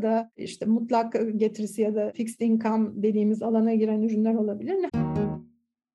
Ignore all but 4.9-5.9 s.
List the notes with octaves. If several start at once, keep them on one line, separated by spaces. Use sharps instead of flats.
D#2 D#3 F#3 A#3
G#3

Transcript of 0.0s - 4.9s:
da işte mutlak getirisi ya da fixed income dediğimiz alana giren ürünler olabilir.